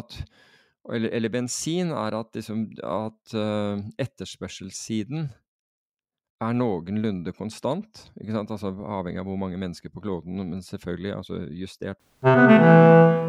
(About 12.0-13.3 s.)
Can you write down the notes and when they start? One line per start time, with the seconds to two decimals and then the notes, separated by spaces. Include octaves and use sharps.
12.25 C3
12.36 B3
12.47 A3
12.58 E3